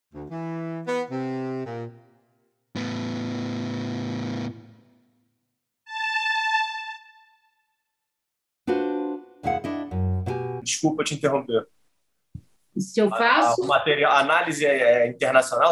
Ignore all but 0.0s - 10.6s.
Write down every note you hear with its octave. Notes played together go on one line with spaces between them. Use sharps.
D2
E3
B3
C3
A#2
A2 B3
A5
D4 F4 F#4 B4 C5
D#2 B2 G#3 E4 F5 F#5
D4 E4 D#5
F#2
B2 E4 F#4 G4 G#5